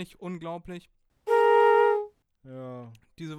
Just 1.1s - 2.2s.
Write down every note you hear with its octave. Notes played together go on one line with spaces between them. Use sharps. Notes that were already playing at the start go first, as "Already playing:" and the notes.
G#4 A#4